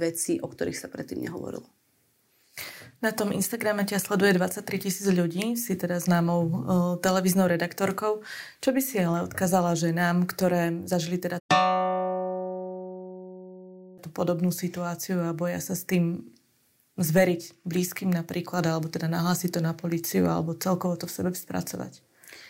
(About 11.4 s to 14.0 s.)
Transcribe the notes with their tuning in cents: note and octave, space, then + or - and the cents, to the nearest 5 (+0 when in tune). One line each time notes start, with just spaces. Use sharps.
F#3 +0 D5 +25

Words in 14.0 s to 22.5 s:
tú podobnú situáciu a boja sa s tým zveriť blízkym napríklad, alebo teda nahlásiť to na policiu, alebo celkovo to v sebe spracovať?